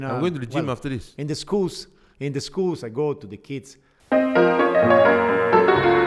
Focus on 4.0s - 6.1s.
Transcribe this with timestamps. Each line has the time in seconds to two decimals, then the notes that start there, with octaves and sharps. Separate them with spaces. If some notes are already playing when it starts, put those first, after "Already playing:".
4.12 C4 D#5
4.35 F3 A#4
4.59 C#4 C#5
4.75 D#5
4.82 A#2
4.90 C#5
5.05 F#2 A#4
5.29 F#2
5.53 F#3 A4
5.68 F#4
5.75 C#2
5.83 F4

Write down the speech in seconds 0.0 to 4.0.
Uh, I'm going to the gym well, after this. in the schools. In the schools, I go to the kids,